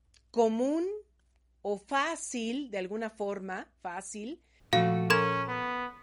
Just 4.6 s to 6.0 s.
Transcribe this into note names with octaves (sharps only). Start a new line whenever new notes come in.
A#2 F3 A3 F#4 F5
C#4 A4 A#4 C6 G#6
B3